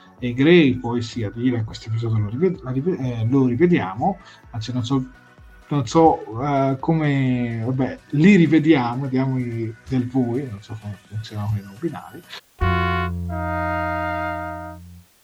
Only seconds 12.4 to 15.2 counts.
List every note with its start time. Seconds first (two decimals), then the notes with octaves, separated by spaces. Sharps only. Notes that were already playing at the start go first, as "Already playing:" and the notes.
12.61 F2 F4 F#4
13.30 D#4 F5